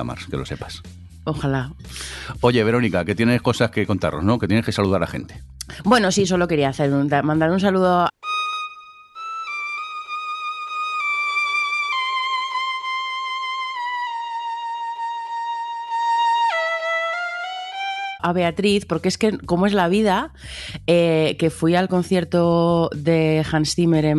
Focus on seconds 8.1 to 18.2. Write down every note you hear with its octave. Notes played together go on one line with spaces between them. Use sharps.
D#6
E6
D6
D#6
D#6
D#6
D6
C6
C6
C6
B5
A#5
A#5
A#5
A#5
E5
E5
F5
F#5
G5